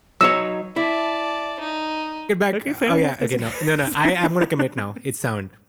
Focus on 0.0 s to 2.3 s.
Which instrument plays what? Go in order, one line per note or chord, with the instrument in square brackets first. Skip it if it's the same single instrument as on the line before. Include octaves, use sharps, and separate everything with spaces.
[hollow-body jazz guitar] F#3 D#4 C#5 [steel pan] E6
[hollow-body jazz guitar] E4 [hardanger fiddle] D5 A5
[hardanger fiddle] D#4